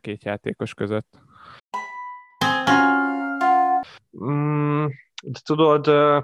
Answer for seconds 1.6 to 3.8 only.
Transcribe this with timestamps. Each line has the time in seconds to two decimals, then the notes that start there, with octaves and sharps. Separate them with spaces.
1.74 B5
2.41 C4 G#5 D#6
2.67 C#4 F4 F#4 F5 A#5
3.41 F4 F#5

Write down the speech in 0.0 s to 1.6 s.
két játékos között.